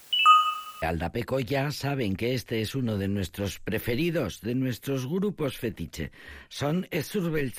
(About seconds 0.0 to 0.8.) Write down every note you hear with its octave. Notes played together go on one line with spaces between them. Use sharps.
F#7
E7
D#6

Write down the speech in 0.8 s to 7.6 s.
Aldapeco ya saben que este es uno de nuestros preferidos, de nuestros grupos fetiche. Son